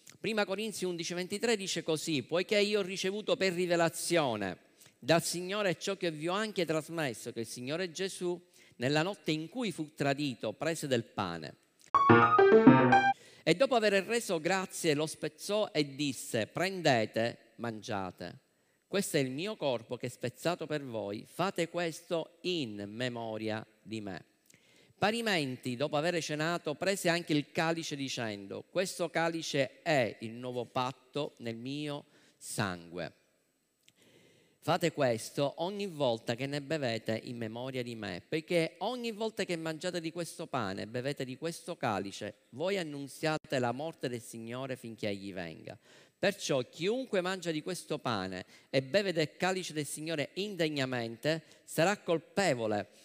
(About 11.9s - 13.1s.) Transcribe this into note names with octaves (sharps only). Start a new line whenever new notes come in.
C#6
A#2
D#6
G4
A3
C3
B2
G5